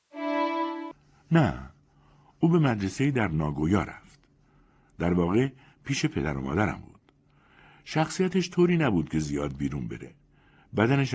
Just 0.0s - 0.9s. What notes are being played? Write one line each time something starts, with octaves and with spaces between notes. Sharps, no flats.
D4 E4